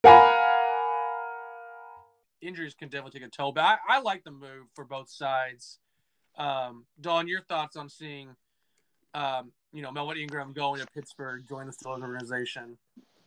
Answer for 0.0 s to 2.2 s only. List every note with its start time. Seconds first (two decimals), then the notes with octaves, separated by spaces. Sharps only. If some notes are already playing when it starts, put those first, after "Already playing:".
0.04 A#4 F5 F#5 G#5 A#5 B5